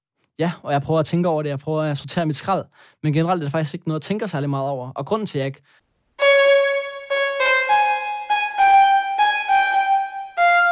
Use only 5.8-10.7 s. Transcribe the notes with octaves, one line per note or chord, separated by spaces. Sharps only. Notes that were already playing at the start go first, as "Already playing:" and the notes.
C#5
C#5
C5
G#5
G#5
G5
G#5
G5
F5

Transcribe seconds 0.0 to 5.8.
ja, og jeg prøver at tænke over det. Jeg prøver at sortere mit skrald. Men generelt er det faktisk ikke noget, jeg tænker særlig meget over. Og grunden til, at jeg ikke